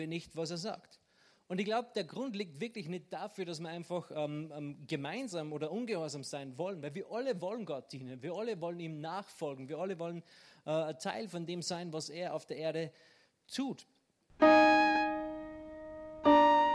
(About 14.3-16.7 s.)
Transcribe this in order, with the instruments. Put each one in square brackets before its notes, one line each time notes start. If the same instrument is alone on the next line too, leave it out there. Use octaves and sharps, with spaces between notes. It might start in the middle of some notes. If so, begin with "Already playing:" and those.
[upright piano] D#4 D#5 [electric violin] G#5
[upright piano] D4 D5 [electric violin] A#5